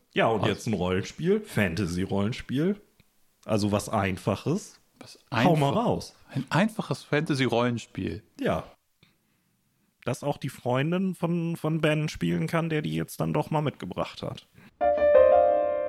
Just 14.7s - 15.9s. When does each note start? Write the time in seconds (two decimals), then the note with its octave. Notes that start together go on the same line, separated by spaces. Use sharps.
14.81 D5 F5
14.98 D5
15.14 C5 D#5
15.31 D5 F5